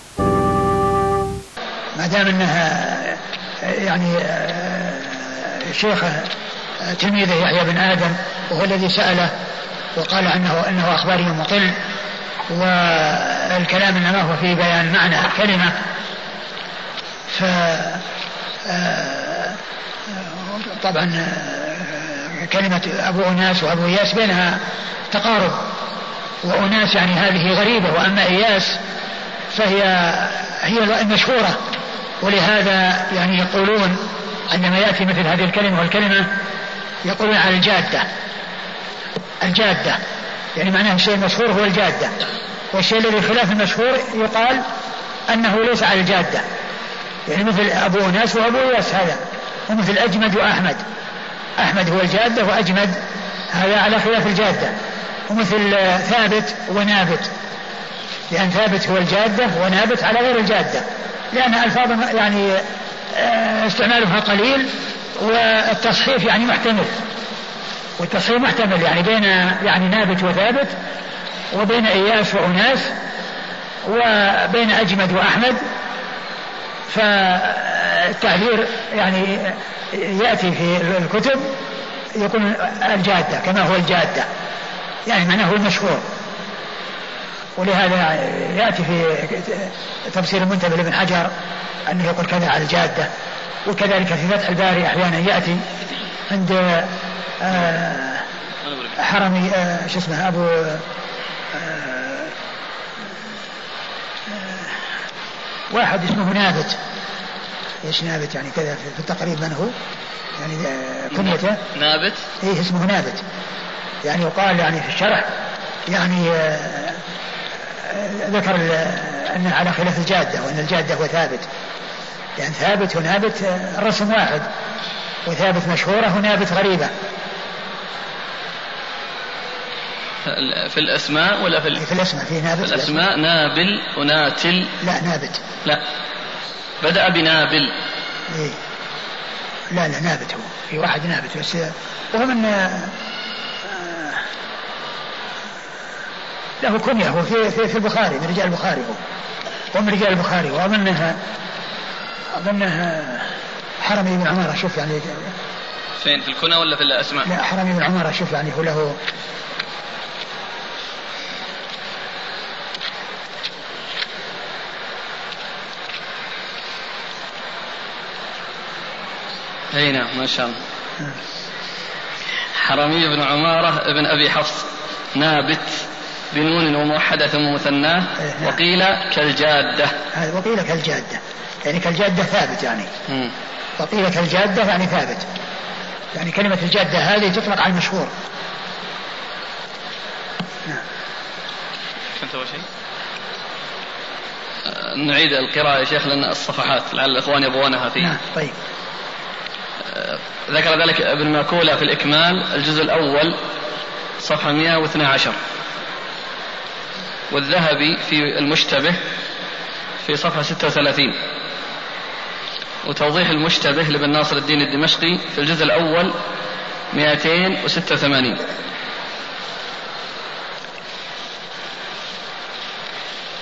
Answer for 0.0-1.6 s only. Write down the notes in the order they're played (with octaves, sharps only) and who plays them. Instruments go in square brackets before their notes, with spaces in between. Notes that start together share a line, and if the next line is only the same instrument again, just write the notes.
[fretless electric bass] B1 E2 G2 [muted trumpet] G4 [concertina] D5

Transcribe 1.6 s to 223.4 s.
ما دام آه، يعني آه، شيخه آه، تلميذه يحيى بن آدم وهو الذي سأله وقال أنه إنه أخباري مقل والكلام إنما هو في بيان معنى كلمة. ف آه، طبعا آه، كلمة أبو أناس وأبو إياس بينها تقارب. وأناس يعني هذه غريبة وأما إياس فهي هي المشهورة. ولهذا يعني يقولون عندما يأتي مثل هذه الكلمة والكلمة يقولون على الجادة. الجادة. يعني معناه الشيء المشهور هو الجادة. والشيء الذي خلاف المشهور يقال أنه ليس على الجادة. يعني مثل أبو أناس وأبو إياس هذا ومثل أجمد وأحمد. أحمد هو الجادة وأجمد هذا على خلاف الجادة. ومثل آه، ثابت ونابت. لأن ثابت هو الجادة ونابت على غير الجادة. لأن ألفاظ يعني آه، استعمالها قليل والتصحيف يعني محتمل. والتصحيف محتمل يعني بين يعني نابت وثابت وبين إياس وأناس وبين أجمد وأحمد فالتعبير يعني يأتي في الكتب يقول الجادة كما هو الجادة يعني معناه هو المشهور. ولهذا يأتي في تفسير المنتبه لابن حجر أنه يقول كذا على الجادة وكذلك في فتح الباري أحيانا يأتي عند حرمي آه، شو اسمه أبو آه، واحد اسمه نابت. إيش نابت يعني كذا في التقريب من هو؟ يعني كنيته نابت؟ إيه اسمه نابت. يعني يقال يعني في الشرح يعني ذكر أنه على خلاف الجادة وأن الجادة هو ثابت. يعني ثابت ونابت الرسم واحد. وثابت مشهورة ونابت غريبة. في الأسماء ولا في, في الأسماء في نابت في الأسماء. نابل وناتل. لا نابت. لا. بدأ بنابل. إيه. لا لا نابت هو. في واحد نابت بس وهو من له كنية هو في, في, في البخاري من رجال البخاري هو. هو من رجال البخاري وأظنه أظنه حرمي بن عمارة شوف يعني فين؟ في الكنى ولا في الأسماء؟ لا حرمي بن عمارة شوف يعني هو له أي نعم ما شاء الله. حرمي بن عمارة ابن أبي حفص نابت بنون وموحدة ثم مثناه إيه، نعم. وقيل كالجادة. وقيل كالجادة يعني كالجادة ثابت يعني. وقيل كالجادة يعني ثابت. يعني كلمة الجادة هذه تطلق على المشهور. نعم. شيء؟ آه، نعيد القراءة يا شيخ لأن الصفحات لعل الإخوان يبغونها في نعم طيب. آه، ذكر ذلك ابن ماكولة في الإكمال الجزء الأول صفحة 112 والذهبي في المشتبه في صفحة 36 وتوضيح المشتبه لابن ناصر الدين الدمشقي في الجزء الأول 286